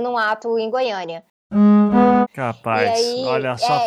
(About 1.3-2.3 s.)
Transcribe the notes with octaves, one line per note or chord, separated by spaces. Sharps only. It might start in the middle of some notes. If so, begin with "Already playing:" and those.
G#3
G#3 B3